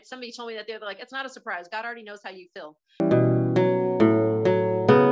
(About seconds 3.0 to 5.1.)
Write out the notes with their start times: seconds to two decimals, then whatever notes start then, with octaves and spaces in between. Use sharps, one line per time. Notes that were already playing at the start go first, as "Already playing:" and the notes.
Already playing: E3 G3 C#4
3.11 B2
3.56 F#3
4.00 A2
4.45 F#3
4.88 C#3 B3